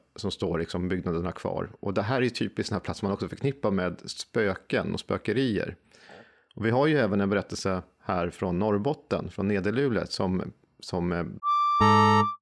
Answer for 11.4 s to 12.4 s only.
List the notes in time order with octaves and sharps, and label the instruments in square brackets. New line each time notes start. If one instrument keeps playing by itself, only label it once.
[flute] D6
[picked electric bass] G#2 [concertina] A4 A#5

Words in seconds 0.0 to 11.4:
som står liksom byggnaderna kvar. Och det här är typiskt sådana platser man också förknippar med spöken och spökerier. Och vi har ju även en berättelse här från Norrbotten, från Nederlulet, som, som